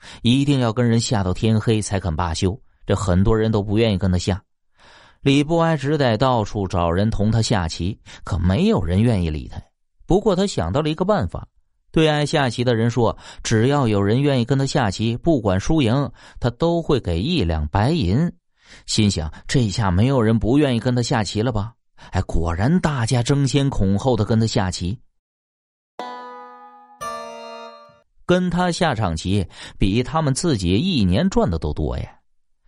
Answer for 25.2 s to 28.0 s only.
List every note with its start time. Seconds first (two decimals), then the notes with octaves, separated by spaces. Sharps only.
25.99 B3 G#5
27.01 A#3 D5 E5 D#6 F6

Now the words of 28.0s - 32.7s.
跟他下场棋比他们自己一年赚的都多呀。